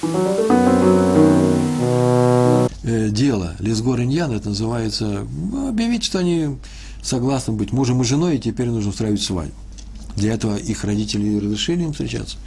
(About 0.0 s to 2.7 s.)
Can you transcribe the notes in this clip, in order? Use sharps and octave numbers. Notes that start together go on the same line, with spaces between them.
E3
F#3
G3
A3
F#2 B3
C4
F#3
D#3
B2
D#3
F#3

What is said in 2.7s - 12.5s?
э, дело. Лесгор Иньян, это называется, ну, объявить, что они согласны быть мужем и женой, и теперь нужно устраивать свадьбу. Для этого их родители разрешили им встречаться